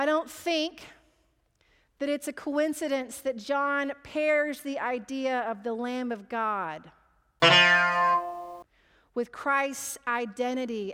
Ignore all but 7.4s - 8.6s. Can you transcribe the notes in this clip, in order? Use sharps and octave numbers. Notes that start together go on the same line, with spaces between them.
E3
F3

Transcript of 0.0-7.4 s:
don't think that it's a coincidence that John pairs the idea of the Lamb of God